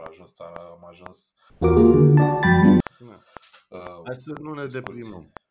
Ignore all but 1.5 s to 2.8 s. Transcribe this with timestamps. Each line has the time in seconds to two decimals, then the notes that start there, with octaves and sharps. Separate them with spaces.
1.61 E2 F4 F#4 A#4 D6
1.76 D#3 A#3 F4 G#4
1.94 D3
2.17 F#4 D5 A5
2.43 F#2 F3 G5 B5 A6
2.62 F#3 G3 B3 D4 F4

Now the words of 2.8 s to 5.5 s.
Da. Uh, Hai să nu ne deprimăm.